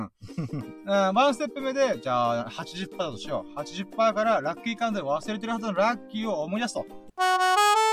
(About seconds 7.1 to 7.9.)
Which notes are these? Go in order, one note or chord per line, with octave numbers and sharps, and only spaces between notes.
F#4
F#4
G#4
A4